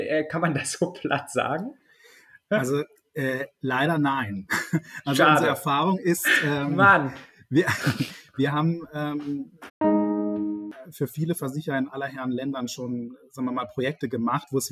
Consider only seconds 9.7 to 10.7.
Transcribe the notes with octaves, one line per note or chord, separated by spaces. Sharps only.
G#3 D#4